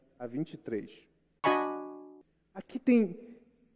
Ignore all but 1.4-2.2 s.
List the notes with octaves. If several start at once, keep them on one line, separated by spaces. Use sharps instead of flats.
D4 F#4 D#5 G#5 B5 C#6